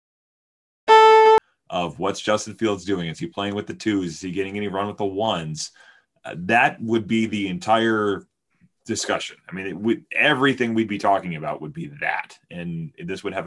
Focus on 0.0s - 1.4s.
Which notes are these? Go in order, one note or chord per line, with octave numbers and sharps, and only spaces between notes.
A4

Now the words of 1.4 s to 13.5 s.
of what's Justin Fields doing, is he playing with the twos? Is he getting any run with the ones? Uh, that would be the entire discussion. I mean, would, everything we'd be talking about would be that, and this would have